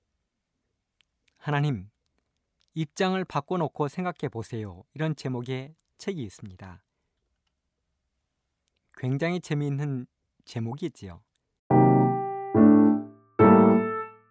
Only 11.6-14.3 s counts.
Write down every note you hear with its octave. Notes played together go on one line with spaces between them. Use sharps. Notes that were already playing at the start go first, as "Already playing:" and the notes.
C3 D#3 F#3 A#3 G4
A2 A3 D4
A2 G3 A#3 A4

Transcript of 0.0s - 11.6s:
하나님, 입장을 바꿔놓고 생각해 보세요. 이런 제목의 책이 있습니다. 굉장히 재미있는 제목이지요.